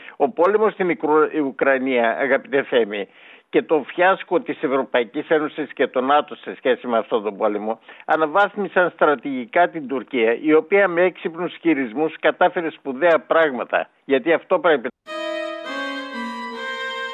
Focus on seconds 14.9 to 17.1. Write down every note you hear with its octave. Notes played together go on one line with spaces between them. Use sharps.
E4 D#5
C#4 C5
A#3 B5
A#4 C5